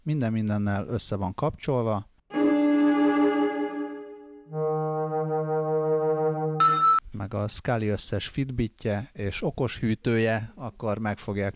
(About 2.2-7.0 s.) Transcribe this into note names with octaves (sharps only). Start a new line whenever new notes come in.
D4 G#4
D#3
E6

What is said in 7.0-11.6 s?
meg a Scully összes fitbitje és okos hűtője, akkor meg fogják